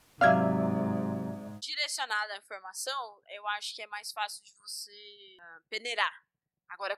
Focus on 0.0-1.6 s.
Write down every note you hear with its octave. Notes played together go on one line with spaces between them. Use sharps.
G#2 C3 F#3 D5 E5 F5 F6 G#6